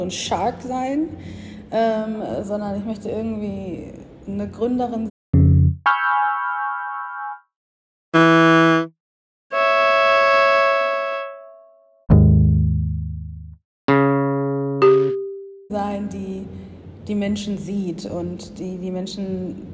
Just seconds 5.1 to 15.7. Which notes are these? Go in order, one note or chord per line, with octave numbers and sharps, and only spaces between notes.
F2 C#3
G#5 B5 C#6 E6 F6 G6
E3
C#5 E5
D#2 G#2
C#3
G4